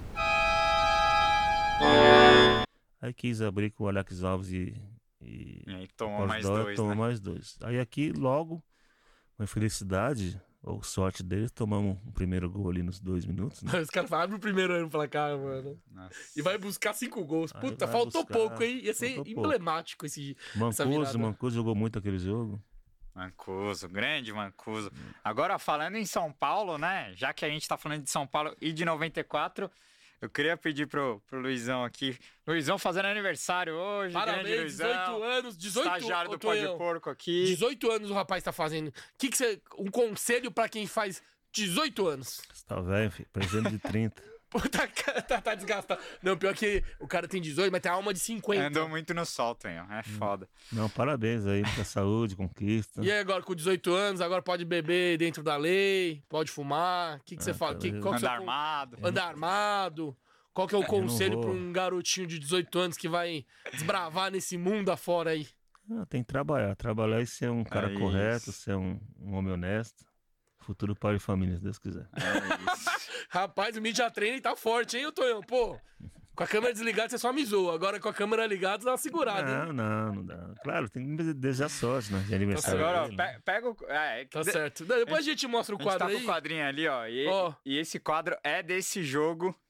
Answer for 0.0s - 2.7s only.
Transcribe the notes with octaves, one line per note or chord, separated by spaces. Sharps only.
E5 G5 G#5 D#6
D2 A2 D3 B3 F#4 G#6 A6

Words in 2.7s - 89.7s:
Aí quis abrir com o Alex Alves e, e E aí tomou mais dois, tomou né? mais dois. Aí aqui logo, uma infelicidade ou sorte deles, tomamos um primeiro gol ali nos dois minutos. Né? Os caras falam, abre o primeiro ano pra cá, mano. Nossa. E vai buscar cinco gols. Aí Puta, faltou buscar, pouco, hein? Ia ser faltou pouco. emblemático esse. Mancuso. Mancuso jogou muito aquele jogo. Mancuso, grande Mancuso. Agora, falando em São Paulo, né? Já que a gente tá falando de São Paulo e de 94, eu queria pedir pro, pro Luizão aqui. Luizão fazendo aniversário hoje. grande Parabéns, Luizão. 18 anos, 18 Estagiário ô, do Pó de. Porco aqui. 18 anos o rapaz tá fazendo. Que que você. Um conselho pra quem faz 18 anos. Você tá velho, filho. Presente de 30. Puta, cara, tá, tá desgastado. Não, pior que o cara tem 18, mas tem alma de 50. Andou muito no sol, Tonhão. É foda. Não, parabéns aí pra saúde, conquista. E aí, agora com 18 anos, agora pode beber dentro da lei, pode fumar. O que, que você Ah, fala? tá Que, qual é Andar armado. Andar armado. Qual que é o não conselho pra um garotinho de 18 anos que vai desbravar nesse mundo afora aí? Ah, tem que trabalhar. Trabalhar e ser um cara É isso. correto, ser um, um homem honesto. Futuro pai e família, se Deus quiser. É isso. Rapaz, o Media Training tá forte, hein, ô Tonhão? Pô, com a câmera desligada você só me zoa. Agora com a câmera ligada, dá uma segurada, hein? Não, não, não dá. Claro, tem que desejar sorte, né? De aniversário. Agora, ó, dele, né? pe- pega o. É, Tá de- certo. Não, Depois a gente mostra o A gente quadro tá com aí. o quadrinho ali, ó. E, Ó. e esse quadro é desse jogo.